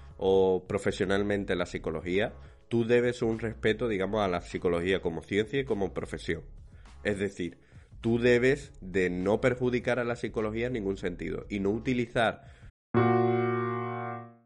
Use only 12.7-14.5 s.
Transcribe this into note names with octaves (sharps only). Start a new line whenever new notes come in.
A#2 F#4